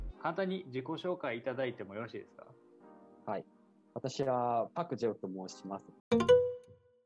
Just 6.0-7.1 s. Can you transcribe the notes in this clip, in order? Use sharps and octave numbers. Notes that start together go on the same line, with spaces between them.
A#3
F4
B4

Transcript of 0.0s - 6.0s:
簡単に自己紹介いただいてもよろしいですか？はい。私はパク・ジェオと申します。